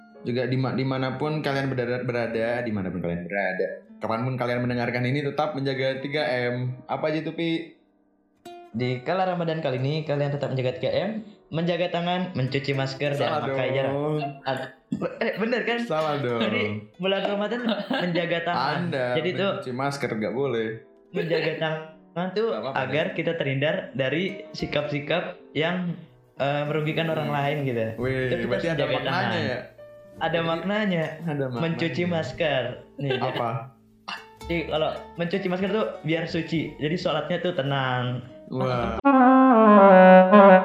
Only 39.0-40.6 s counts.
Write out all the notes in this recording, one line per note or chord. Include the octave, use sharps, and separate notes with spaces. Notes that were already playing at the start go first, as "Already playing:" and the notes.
C#4
C4
B3
C4
A3
G#3
G3
F#3
G#3
G3
F#3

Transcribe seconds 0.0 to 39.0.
juga dima- di mana pun kalian berada, berada, di mana pun kalian berada, kapan pun kalian mendengarkan ini tetap menjaga 3M. Apa aja tuh, Pi? Di kala Ramadan kali ini kalian tetap menjaga 3M, menjaga tangan, mencuci masker dan Salah memakai jarak. Eh, bener kan? Salah Jadi dong. bulan Ramadan menjaga tangan. Anda Jadi tuh mencuci masker nggak boleh. menjaga tangan tuh agar kita terhindar dari sikap-sikap yang eh, merugikan orang lain gitu. Wih, Itu kita berarti ada maknanya tangan. ya? Ada maknanya Ada maknanya. mencuci masker. Nih, jadi, Apa? Jadi kalau mencuci masker tuh biar suci. Jadi sholatnya tuh tenang. Wah.